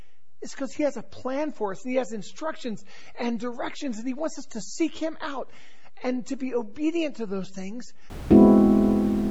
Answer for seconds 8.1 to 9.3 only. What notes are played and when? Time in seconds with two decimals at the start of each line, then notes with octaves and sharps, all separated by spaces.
8.31 G#3 B3 C4 E4 F#4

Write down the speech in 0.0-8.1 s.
It's because he has a plan for us and he has instructions and directions and he wants us to seek him out and to be obedient to those things